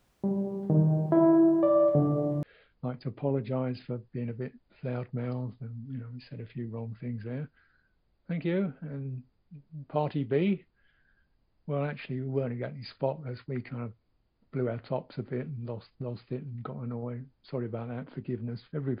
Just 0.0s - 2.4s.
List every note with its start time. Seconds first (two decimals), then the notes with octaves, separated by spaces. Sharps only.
0.24 G3
0.70 D#3
1.12 E4
1.63 D5
1.95 D3